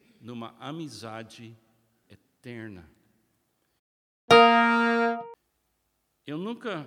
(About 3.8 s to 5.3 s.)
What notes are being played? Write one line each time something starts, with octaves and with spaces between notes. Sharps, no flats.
A#3 A#4 F5 D#6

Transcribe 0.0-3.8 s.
numa amizade eterna.